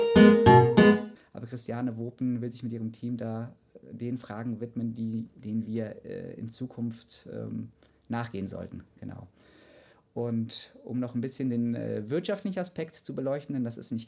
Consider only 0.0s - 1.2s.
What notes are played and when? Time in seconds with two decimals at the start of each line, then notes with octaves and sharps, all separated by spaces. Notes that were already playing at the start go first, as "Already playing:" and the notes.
Already playing: A#4
0.16 G#3 B3
0.46 B2
0.77 G#3 B3